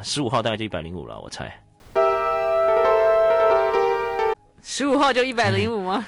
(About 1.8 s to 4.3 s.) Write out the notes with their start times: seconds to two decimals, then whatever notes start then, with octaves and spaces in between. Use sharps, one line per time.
1.95 G4 A#4 E5
2.68 A4
2.77 A#4
2.84 A4 C5
3.30 A#4
3.40 A4
3.50 G4 A#4
3.74 G4 A#4
4.19 A4